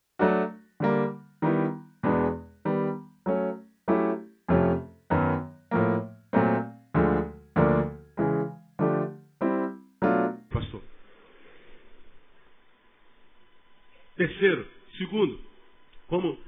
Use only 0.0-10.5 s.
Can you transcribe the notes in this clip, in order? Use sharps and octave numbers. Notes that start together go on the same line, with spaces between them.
F#3 A3 D4 F#4
D3 G3 A#3
D#3 G3 B3 E4
E2 B2 G#3 B3 D4
D#3 G3 B3
F#3 A3 C#4
F#3 A3 C#4 E4 G4
F2 C3 F3 A3 C#4
F#2 D#3 F#3 B3
A2 F3 A#3
A#2 F#3 A3 C4
D2 D3 F3 G#3
D2 D3 F3 A#3 D4
C#3 E3 G#3
D3 F3 A3 D4 G4
G3 C4 E4
B2 F#3 A3 D4 F4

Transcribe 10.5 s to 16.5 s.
pastor. Terceiro. Segundo, como